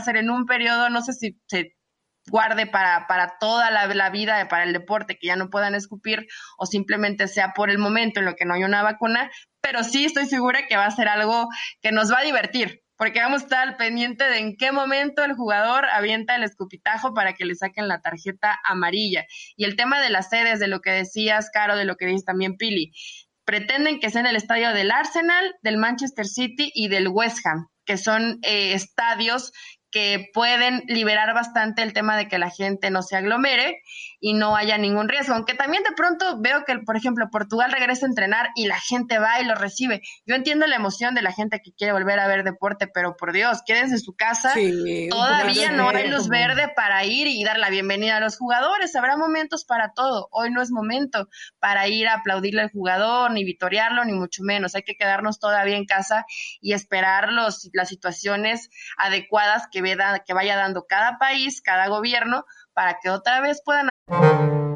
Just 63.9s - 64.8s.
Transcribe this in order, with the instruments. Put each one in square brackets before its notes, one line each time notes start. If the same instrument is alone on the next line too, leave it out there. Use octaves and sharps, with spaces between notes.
[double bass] D3 [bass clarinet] F3
[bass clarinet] D#3